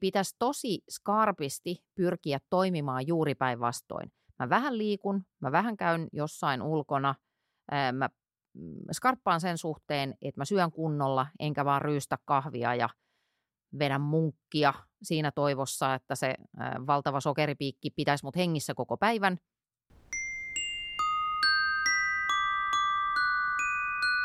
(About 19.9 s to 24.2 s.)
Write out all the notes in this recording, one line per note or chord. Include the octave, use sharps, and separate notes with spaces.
C7
F7
D#6
G6
B6
D6
D6
F#6
D#7
F#6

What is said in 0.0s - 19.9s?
pitäisi tosi skarpisti pyrkiä toimimaan juuri päinvastoin. Mä vähän liikun, mä vähän käyn jossain ulkona, mä mm, skarppaan sen suhteen, että mä syön kunnolla, enkä vaan ryystä kahvia ja vedän munkkia siinä toivossa, että se valtava sokeripiikki pitäisi mut hengissä koko päivän.